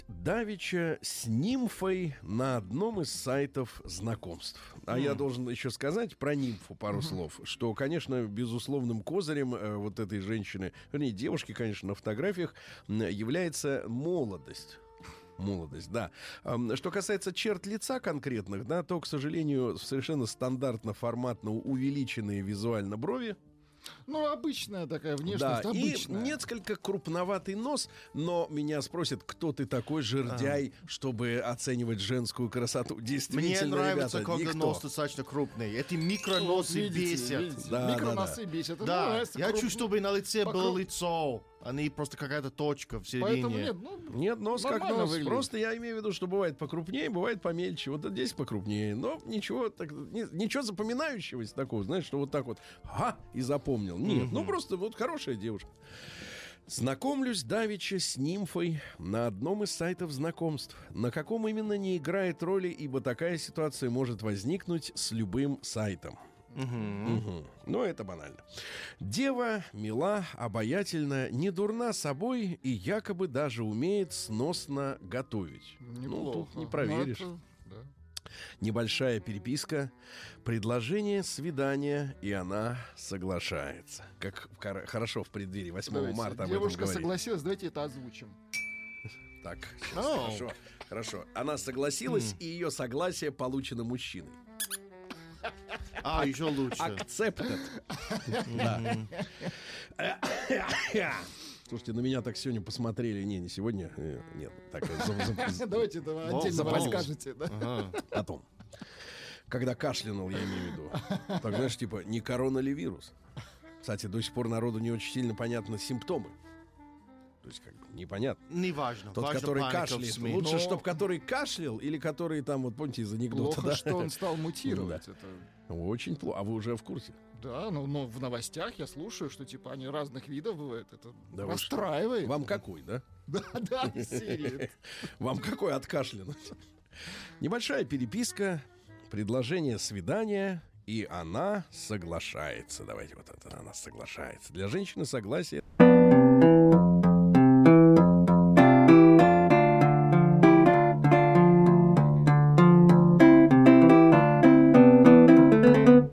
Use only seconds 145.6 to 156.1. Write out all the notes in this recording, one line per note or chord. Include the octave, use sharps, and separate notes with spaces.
F2 B3 D4
C3
E3
F2
F2
C3
E3
F2
F2
C3 D4 F4
E3 E4 G4
F2 D4 F4
D2 D4 F4
D3
F3
D2 E4 G4
D4 F4
D2
D3
D4 F4
F3
D2
D2
D3
F3
D2
D2 C4 E4
C3
C4 E4
E3
E4 G4
D2 D4 F4
D2 C4 E4
C3 B3 D4
E3 B3 D4
C4 E4
D2
A3
D2 B3
A3 C4
B3